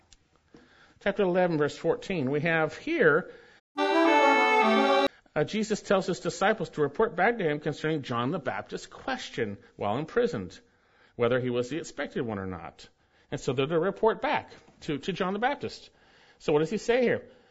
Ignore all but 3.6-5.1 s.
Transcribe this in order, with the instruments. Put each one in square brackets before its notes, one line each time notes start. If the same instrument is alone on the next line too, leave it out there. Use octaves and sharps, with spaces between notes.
[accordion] D4 [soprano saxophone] G4
[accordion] E4
[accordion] D4 [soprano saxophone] A4
[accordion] C#4
B3
[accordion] A3 [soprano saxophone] G4
[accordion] C#4